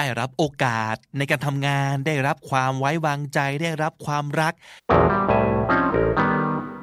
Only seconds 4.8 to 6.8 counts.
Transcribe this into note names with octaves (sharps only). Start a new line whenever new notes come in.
A#1 E2 D3 F3 F#3 A#4
G3
C2 A2 E5 G#5
F3 C4 C#4 D#4
A1 A#4
D#3 G3 B3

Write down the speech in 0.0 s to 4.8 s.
ได้รับโอกาสในการทำงาน ได้รับความไว้วางใจ ได้รับความรัก